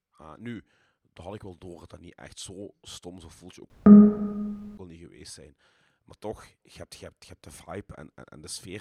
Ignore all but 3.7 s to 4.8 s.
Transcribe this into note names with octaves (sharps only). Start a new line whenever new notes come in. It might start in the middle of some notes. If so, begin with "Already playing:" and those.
G#3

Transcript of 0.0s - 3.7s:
Ah, nu, dat had ik wel door dat dat niet echt zo stom zo voelt je ook